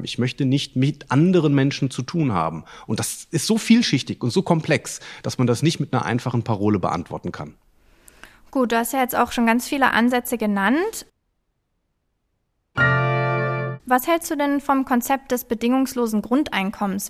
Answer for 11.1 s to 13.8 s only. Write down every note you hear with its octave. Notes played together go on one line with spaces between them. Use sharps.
C3 F3 A3 D5 F6 A#6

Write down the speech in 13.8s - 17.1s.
Was hältst du denn vom Konzept des bedingungslosen Grundeinkommens?